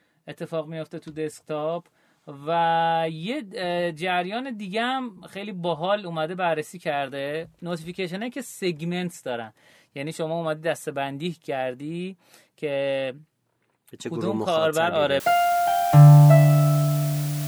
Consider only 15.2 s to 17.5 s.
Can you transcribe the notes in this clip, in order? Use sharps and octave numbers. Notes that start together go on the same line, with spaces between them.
F5
G5
D3
E5